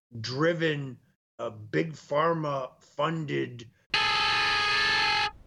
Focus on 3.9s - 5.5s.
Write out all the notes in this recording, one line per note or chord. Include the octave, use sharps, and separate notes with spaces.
G#4 A4